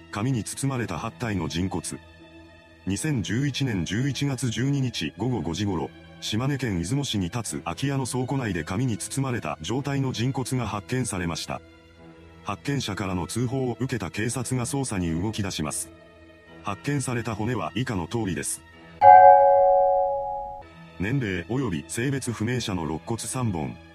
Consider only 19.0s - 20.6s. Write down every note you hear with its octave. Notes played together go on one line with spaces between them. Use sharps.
C#5 F#5 G#5